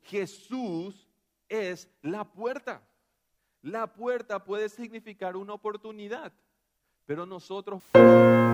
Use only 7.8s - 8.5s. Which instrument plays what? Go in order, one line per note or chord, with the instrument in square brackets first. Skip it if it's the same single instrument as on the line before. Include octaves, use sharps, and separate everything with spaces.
[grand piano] A#2 A#3 C5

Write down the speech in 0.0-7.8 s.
Jesús, es la puerta. La puerta puede significar una oportunidad, Pero nosotros